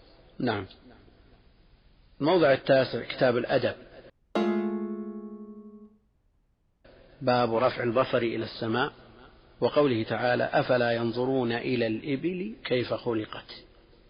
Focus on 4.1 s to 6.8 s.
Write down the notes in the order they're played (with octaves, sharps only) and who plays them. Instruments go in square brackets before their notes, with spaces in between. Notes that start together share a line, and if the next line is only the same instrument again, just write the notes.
[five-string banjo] G#3 A3 F4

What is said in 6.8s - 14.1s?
باب رفع البصر إلى السماء وقوله تعالى أفلا ينظرون إلى الإبل كيف خلقت؟